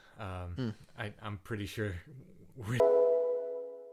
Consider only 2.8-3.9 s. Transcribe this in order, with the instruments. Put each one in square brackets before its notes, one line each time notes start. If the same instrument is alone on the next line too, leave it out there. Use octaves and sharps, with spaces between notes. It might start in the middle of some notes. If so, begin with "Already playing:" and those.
Already playing: [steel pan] G#4 B4 E5